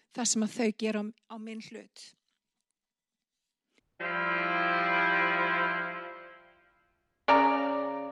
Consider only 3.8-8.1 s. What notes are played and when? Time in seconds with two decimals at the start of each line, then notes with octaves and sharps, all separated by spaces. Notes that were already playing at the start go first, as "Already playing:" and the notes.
4.01 F3 G3 E4
7.28 C#3 D5 A#5